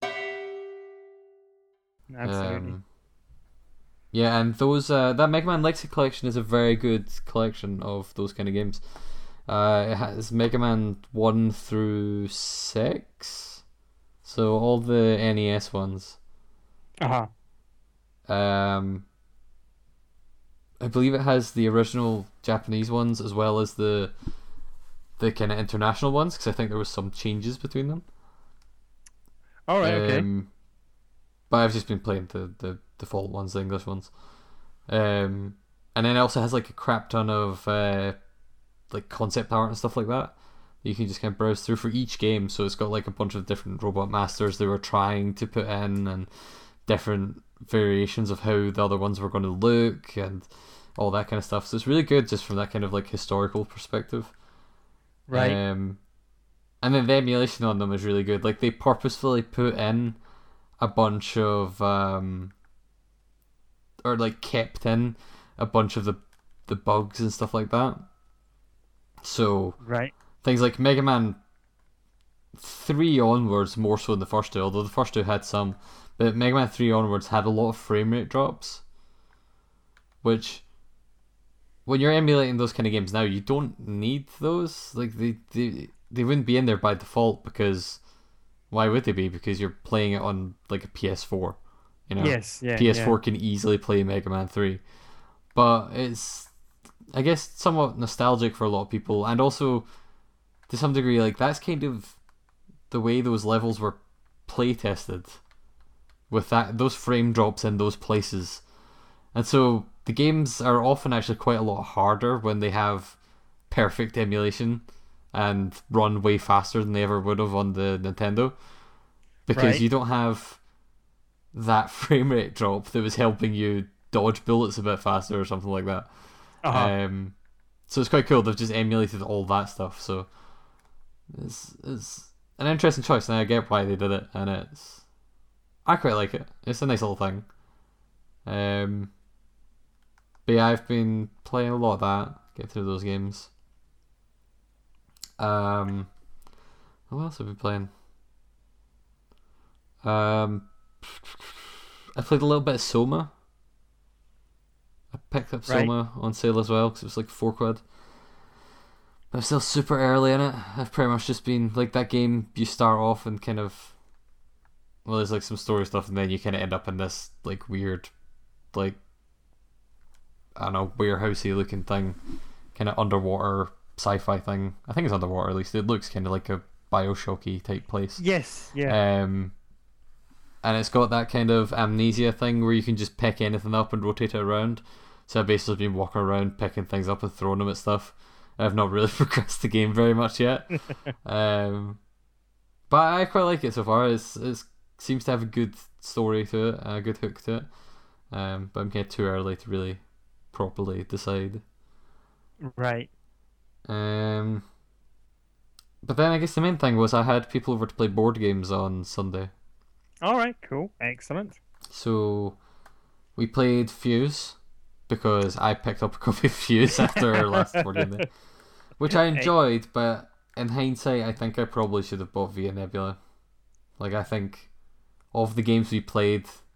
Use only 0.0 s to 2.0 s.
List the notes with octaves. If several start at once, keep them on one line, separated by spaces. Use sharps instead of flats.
G4 E5 F#5